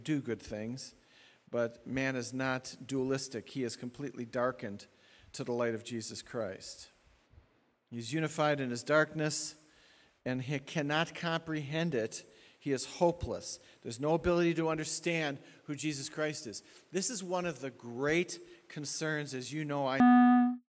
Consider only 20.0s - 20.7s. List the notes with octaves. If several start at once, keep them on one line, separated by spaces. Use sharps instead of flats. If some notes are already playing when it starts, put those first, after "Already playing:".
Already playing: B3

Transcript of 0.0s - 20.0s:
do good things, but man is not dualistic. He is completely darkened to the light of Jesus Christ. He's unified in his darkness, and he cannot comprehend it he is hopeless. There's no ability to understand who Jesus Christ is. This is one of the great concerns, as you know, I